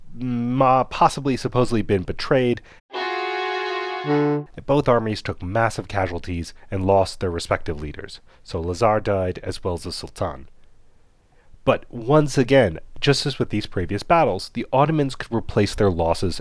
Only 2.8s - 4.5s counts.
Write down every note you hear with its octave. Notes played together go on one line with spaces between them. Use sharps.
F4 F#4 G#4
D3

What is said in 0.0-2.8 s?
possibly supposedly been betrayed,